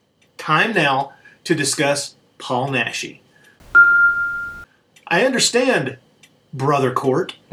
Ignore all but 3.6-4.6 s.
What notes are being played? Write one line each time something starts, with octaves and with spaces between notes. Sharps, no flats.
F6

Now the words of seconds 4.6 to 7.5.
I understand, brother Court,